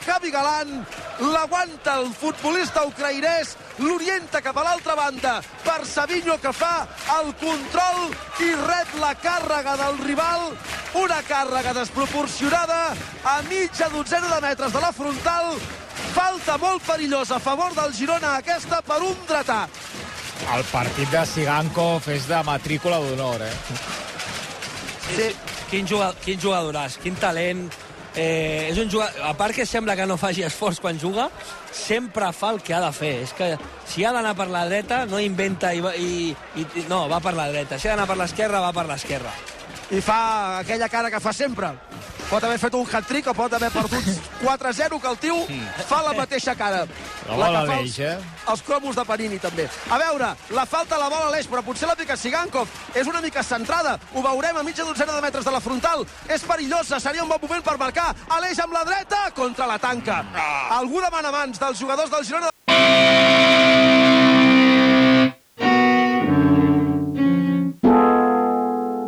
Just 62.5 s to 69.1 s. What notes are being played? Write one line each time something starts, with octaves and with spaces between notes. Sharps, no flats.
C4 E4
B3 F#4 A#4
F#2 D3
F3 C#4
G#3 B3 F4 G#4 A4